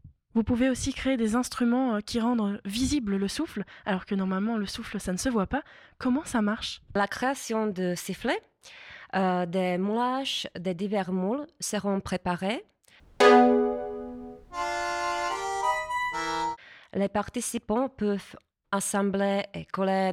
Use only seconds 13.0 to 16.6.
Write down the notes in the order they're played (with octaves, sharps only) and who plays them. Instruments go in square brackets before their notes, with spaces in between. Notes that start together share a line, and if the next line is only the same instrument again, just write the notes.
[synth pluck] B3 G#4 D5 F#5
[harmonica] D4 F4
G4 A#4
D#5 B5
B5
E3 A#4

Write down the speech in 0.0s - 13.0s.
Vous pouvez aussi créer des instruments euh, qui rendent visible le souffle, alors que normalement le souffle, ça ne se voit pas. Comment ça marche? La création de sifflets, euh, des moulages des divers moules seront préparés.